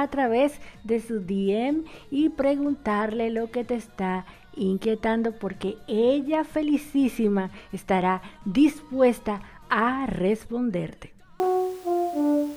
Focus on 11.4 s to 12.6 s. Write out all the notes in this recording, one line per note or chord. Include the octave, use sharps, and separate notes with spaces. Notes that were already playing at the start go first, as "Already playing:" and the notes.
Already playing: F#4
F4
D4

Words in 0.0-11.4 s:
a través de su DM y preguntarle lo que te está inquietando porque ella felicísima estará dispuesta a responderte.